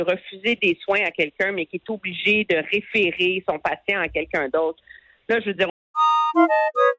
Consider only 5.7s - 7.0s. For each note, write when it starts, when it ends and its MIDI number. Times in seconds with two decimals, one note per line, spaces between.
5.95 6.30 82
5.95 6.30 87
6.34 6.44 64
6.34 6.44 77
6.34 6.44 84
6.48 6.67 75
6.48 6.67 81
6.75 6.89 71
6.75 6.89 73
6.75 6.89 87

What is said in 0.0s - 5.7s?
refuser des soins à quelqu'un, mais qui est obligé de référer son patient à quelqu'un d'autre, là, je veux dire,